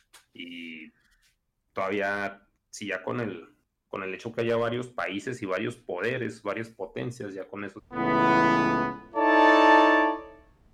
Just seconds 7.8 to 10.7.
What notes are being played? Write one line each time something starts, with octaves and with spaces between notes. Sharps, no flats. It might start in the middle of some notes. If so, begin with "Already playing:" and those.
C#2 A2 E3 B3
D#4 E4 A4 C#5 D5 A5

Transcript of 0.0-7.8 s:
Y todavía, si ya con el, con el hecho que haya varios países y varios poderes, varias potencias, ya con eso